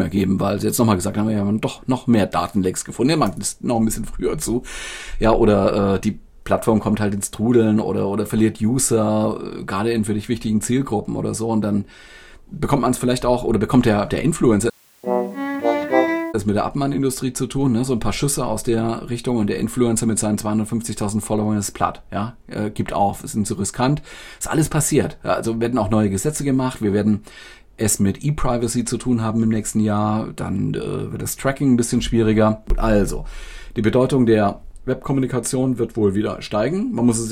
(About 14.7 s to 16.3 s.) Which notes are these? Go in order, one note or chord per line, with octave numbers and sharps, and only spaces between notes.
B2 G3
C#4
A#2 D4
C3 E4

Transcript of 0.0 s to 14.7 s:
mehr geben, weil sie jetzt nochmal gesagt haben, wir haben doch noch mehr Datenlecks gefunden. Ja, man ist noch ein bisschen früher zu. Ja, oder äh, die Plattform kommt halt ins Trudeln oder, oder verliert User, äh, gerade in für dich wichtigen Zielgruppen oder so und dann bekommt man es vielleicht auch, oder bekommt der, der Influencer